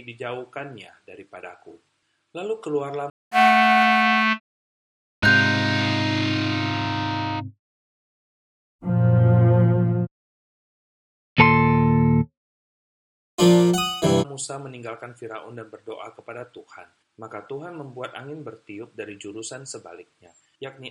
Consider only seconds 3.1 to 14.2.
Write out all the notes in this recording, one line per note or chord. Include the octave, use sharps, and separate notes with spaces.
A3 F#5
G#2 C3 D#4 F4 F#6 G6
F#2 A#2 F3
D#2 A#2 A4 A#5 C6
A#2 F3 D4 F4
F#5 D#6
G2 C3 E3